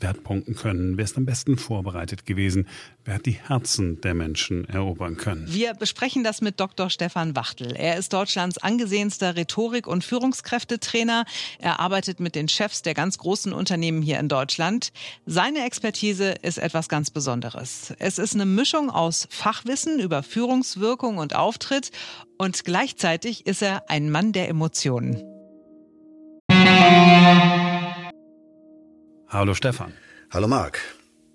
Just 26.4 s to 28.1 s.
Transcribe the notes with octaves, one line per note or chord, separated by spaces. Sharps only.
F#3
F#3
F3